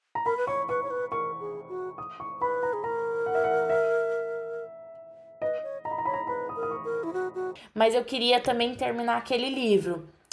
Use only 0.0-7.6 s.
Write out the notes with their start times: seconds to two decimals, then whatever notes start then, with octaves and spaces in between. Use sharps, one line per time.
0.15 A#5
0.26 A#4 B5
0.37 B4
0.47 C#5 C#6
0.69 B4 C#6
0.83 C#5
0.90 B4
1.12 A#4 C#6
1.40 G#4
1.69 F#4
1.98 D#6
2.20 C#6
2.41 B4 B5
2.63 A#5
2.73 G#4
2.84 A#4 A#5
3.26 F#5
3.35 E5
3.44 F#5
3.70 E5
5.42 B4 D#5
5.63 C#5
5.85 D#5 A#5
5.91 B5
5.98 A#5
6.05 C#5 B5
6.14 A#5
6.27 B4 B5
6.49 D#6
6.56 A#4
6.63 D#6
6.71 C#6
6.85 A#4
7.03 E4
7.13 F#4
7.35 F#4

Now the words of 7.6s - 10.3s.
mas eu queria também terminar aquele livro.